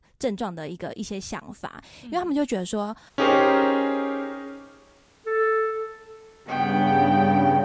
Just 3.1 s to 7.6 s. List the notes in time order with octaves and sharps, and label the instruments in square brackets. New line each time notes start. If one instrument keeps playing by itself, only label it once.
[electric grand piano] C#4 D#4 G4 G#4 A#4 C5
[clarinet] A4
[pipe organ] G2 C#3 [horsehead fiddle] B3 G5